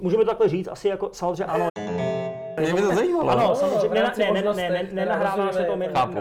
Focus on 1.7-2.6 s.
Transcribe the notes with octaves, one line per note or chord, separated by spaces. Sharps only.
G#2
F2
C3